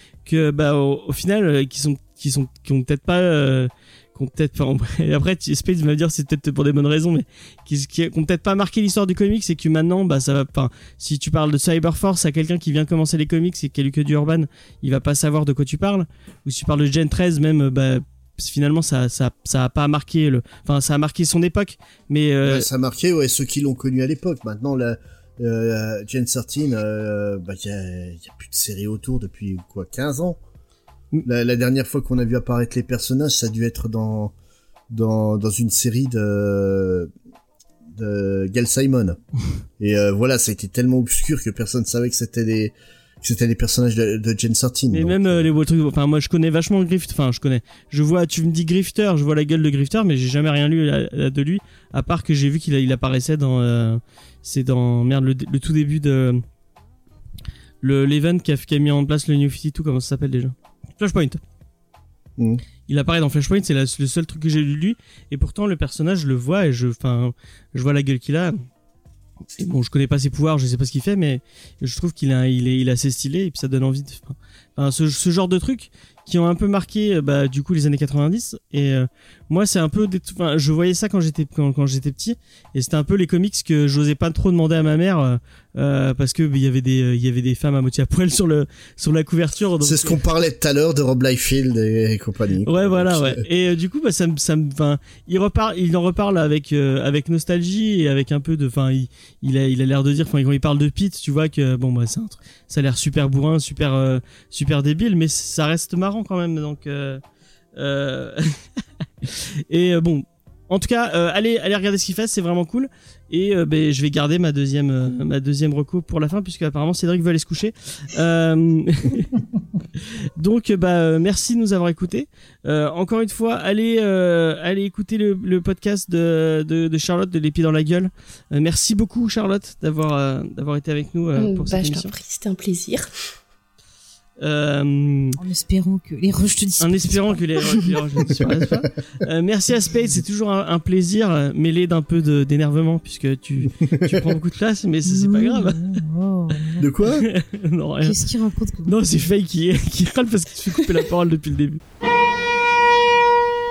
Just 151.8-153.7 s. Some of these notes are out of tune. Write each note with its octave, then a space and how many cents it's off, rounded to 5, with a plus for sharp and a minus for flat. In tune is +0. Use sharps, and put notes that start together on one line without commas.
A#4 +45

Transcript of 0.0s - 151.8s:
que bah au, final euh, qui sont qui sont qui ont peut-être pas euh, qui ont peut-être enfin, après Space va me dire c'est peut-être pour des bonnes raisons mais qui, qui, qui ont peut-être pas marqué l'histoire du comics c'est que maintenant bah ça va enfin si tu parles de Cyberforce à quelqu'un qui vient commencer les comics et qui a lu que du Urban il va pas savoir de quoi tu parles ou si tu parles de Gen 13 même euh, bah finalement ça ça ça a pas marqué le enfin ça a marqué son époque mais euh, ça a marqué ouais, ceux qui l'ont connu à l'époque. Maintenant, la, euh, Gen 13, euh, bah, il y a, y a plus de série autour depuis quoi, 15 ans. La, la dernière fois qu'on a vu apparaître les personnages, ça a dû être dans dans dans une série de de Gal Simon. Et euh, voilà, ça a été tellement obscur que personne savait que c'était des que c'était des personnages de, de Gen 13. Mais même euh, les beaux trucs, enfin moi je connais vachement Grift, enfin je connais. Je vois, tu me dis Grifter, je vois la gueule de Grifter, mais j'ai jamais rien lu euh, euh, de lui, à part que j'ai vu qu'il il apparaissait dans, euh, c'est dans merde le, le tout début de le l'event qui a, qui a mis en place le New 52, comment ça s'appelle déjà? Flashpoint. Mhm. Il apparaît dans Flashpoint, c'est le seul truc que j'ai lu de lui, et pourtant le personnage je le vois et je, enfin, je vois la gueule qu'il a. Et bon, je connais pas ses pouvoirs, je sais pas ce qu'il fait, mais je trouve qu'il a, il est, il est assez stylé et puis ça donne envie de, enfin, ce, ce genre de trucs qui ont un peu marqué, euh, bah, du coup, les années 90. Et euh, moi, c'est un peu, des, enfin, je voyais ça quand j'étais, quand, quand j'étais petit, et c'était un peu les comics que j'osais pas trop demander à ma mère euh, euh, parce que bah, il y avait des, il y avait des femmes à moitié à poil sur le, sur la couverture. C'est ce qu'on parlait tout à l'heure de Rob Liefeld et compagnie. quoi. Ouais, voilà, ouais. Et euh, du coup, bah, ça me, ça me, enfin, il repart, il en reparle avec, euh, avec nostalgie et avec un peu de, enfin, il, il a, il a l'air de dire, enfin, quand il parle de Pete, tu vois que, bon, bah, c'est un truc- ça a l'air super bourrin, super, euh, super super débile, mais ça reste marrant quand même. Donc, euh, euh, et euh, bon, en tout cas, euh, allez, allez regarder ce qu'il fait, c'est vraiment cool. Et euh, ben, je vais garder ma deuxième, euh, ma deuxième reco pour la fin, puisque apparemment Cédric veut aller se coucher. Donc, bah, merci de nous avoir écoutés. Encore une fois, allez, allez écouter le, le podcast de, de, de Charlotte de l'épée dans la gueule. Merci beaucoup Charlotte d'avoir, d'avoir été avec nous pour bah, cette je t'en prie, c'était un plaisir. Euh, En espérant que les rushs te disent. en espérant que les, que les disparaissent pas. Euh, merci à Spade, c'est toujours un, un plaisir mêlé d'un peu de- d'énervement puisque tu, tu prends beaucoup de place, mais c'est pas grave. Oh, De quoi? Non, rien. Qu'est-ce qu'il raconte que- Non, c'est Faye qui, qui râle parce qu'il se fait couper la parole depuis le début.